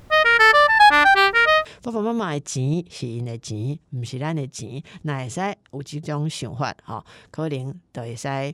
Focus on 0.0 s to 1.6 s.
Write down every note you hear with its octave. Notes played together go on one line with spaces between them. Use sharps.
D#5
A#4
A4
D5
A5
G#5
D4
G5
G4
A#4
D#5